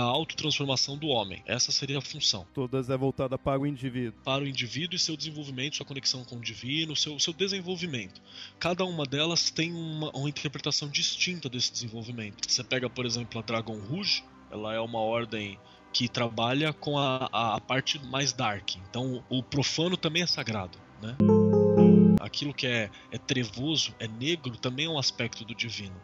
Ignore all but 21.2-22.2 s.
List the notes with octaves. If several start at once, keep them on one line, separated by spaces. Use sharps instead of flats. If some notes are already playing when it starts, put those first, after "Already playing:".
Already playing: G#2 F3 G#3 C5
A4
G#4
G#2 F3 G#3 G#4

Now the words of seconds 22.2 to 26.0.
Aquilo que é, é trevoso, é negro, também é um aspecto do divino.